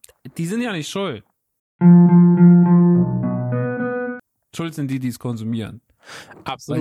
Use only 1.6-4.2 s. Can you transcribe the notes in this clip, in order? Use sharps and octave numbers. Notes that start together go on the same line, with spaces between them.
F3
F3
F3
F3
B1
B2
B3
B3